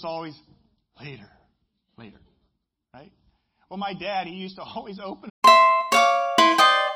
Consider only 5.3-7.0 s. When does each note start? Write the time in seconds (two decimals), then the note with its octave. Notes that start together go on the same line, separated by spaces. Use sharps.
5.44 E5 C6
5.92 C#5 F5 D6
6.38 E4 B4 B5 C6
6.58 C5 D5 D#5 G5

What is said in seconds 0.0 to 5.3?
is always later, later? Well, my dad, he used to always open